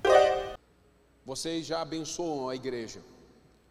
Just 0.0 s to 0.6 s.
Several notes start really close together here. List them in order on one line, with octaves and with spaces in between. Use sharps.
G4 C5 D#5 D5 F#5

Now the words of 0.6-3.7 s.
vocês já abençoam a igreja,